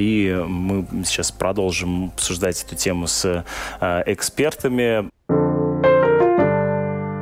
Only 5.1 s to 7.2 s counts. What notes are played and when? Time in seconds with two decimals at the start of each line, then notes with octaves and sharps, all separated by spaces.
5.29 F2 D3
5.84 C5
6.03 A#4
6.20 F4
6.38 G2 D3 D4